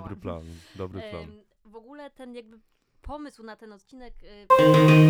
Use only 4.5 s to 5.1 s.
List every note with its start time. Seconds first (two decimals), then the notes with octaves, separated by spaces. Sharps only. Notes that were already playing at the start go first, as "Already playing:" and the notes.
Already playing: C5
4.59 D#3
4.74 D#3
4.88 D#3 D#5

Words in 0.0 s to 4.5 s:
Dobry plan, dobry plan. W ogóle ten jakby pomysł na ten odcinek y,